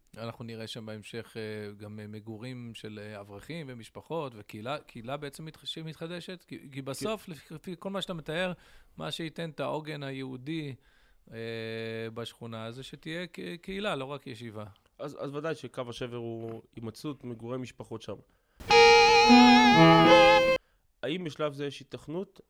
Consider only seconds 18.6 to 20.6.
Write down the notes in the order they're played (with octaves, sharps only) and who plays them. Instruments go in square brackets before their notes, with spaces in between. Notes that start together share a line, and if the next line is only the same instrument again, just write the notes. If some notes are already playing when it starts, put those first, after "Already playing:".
[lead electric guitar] G#4 [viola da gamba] A#4
[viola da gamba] B3
E3
C5